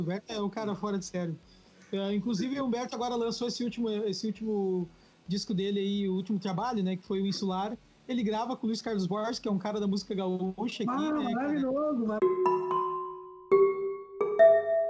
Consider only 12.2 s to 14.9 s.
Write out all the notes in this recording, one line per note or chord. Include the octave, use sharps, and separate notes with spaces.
F#4
B5
C6
G4
G#4
E5